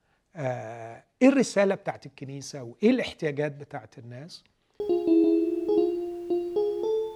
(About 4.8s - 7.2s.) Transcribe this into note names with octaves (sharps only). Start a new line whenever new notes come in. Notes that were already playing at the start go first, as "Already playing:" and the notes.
Already playing: G#4
F4
E4
E4
G#4
F4
F4
G#4
A4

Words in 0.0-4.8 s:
آه إيه الرسالة بتاعت الكنيسة وإيه الاحتياجات بتاعت الناس.